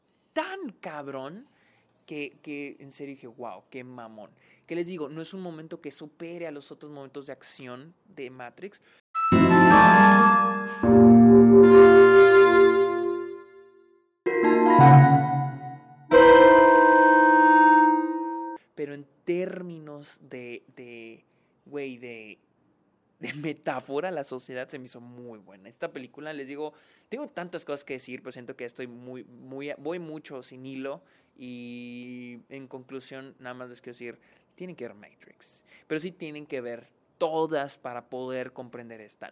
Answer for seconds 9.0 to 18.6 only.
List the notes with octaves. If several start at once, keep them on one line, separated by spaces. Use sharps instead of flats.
E6
F3 A3 C4 D#4 E4 F#4
A5
G#3 A#3 D5 G#5 C6 C#6 G6
G3
A#2 G4
F4
F4 F#4 A#4
A#3 D#4 A5
F5 B5 A#6
C#3 F#5
D#4 E4 B4 C5